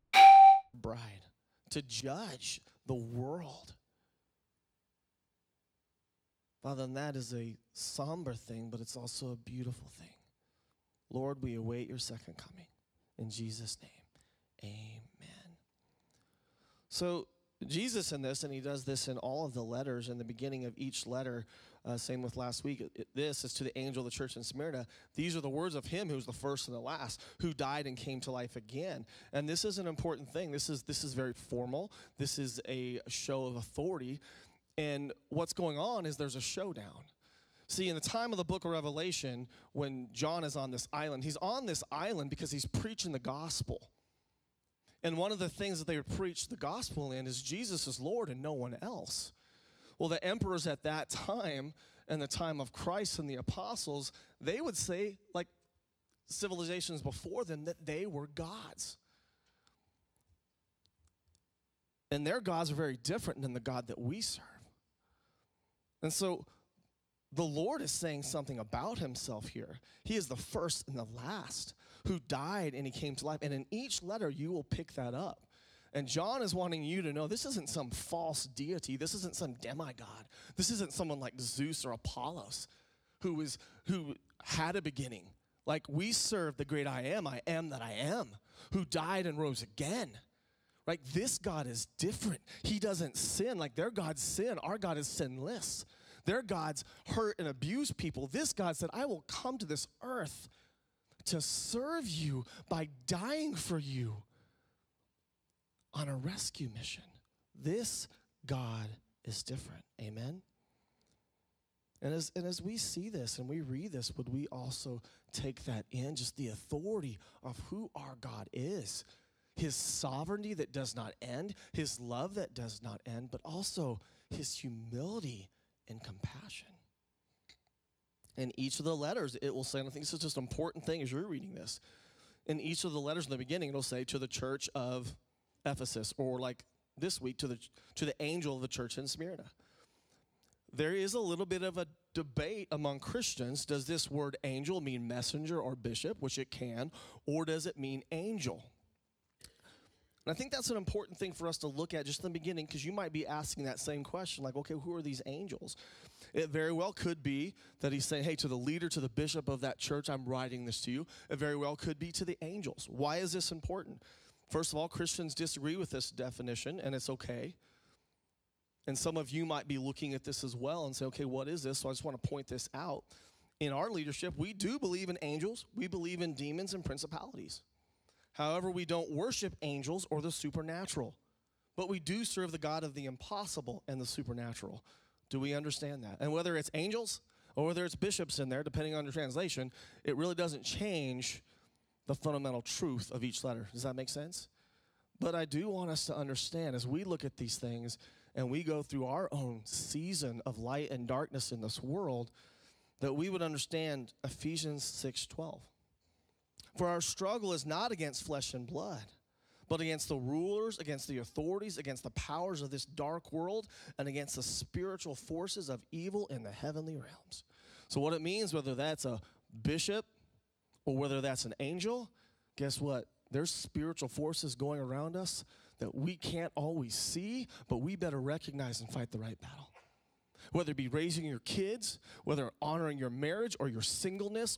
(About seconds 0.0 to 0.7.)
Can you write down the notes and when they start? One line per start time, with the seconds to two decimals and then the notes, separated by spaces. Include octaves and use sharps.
0.14 G5